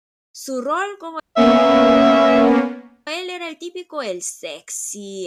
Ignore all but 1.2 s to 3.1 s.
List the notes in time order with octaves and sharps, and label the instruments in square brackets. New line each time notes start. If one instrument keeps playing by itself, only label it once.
[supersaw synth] A#3 B3 C#4 [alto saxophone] E5